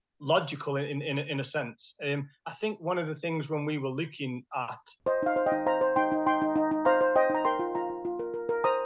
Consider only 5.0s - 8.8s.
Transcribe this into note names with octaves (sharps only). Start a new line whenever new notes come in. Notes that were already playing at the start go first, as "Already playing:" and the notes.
C5 D#5
D#4 F5
C5
D#5 G5
D#4
C5 F5 A#5
C5
D#4 G5 C6
D#4
D#4 G5 C6
D#4
D#4
D#4
C5 F5 A#5
C5
C5 D#5 G5
D#4 A#5
A#4 G5 C6
F4
F4 F5 A#5
F4
F4
A#4
A#4
A#4
C5 A#5 D#6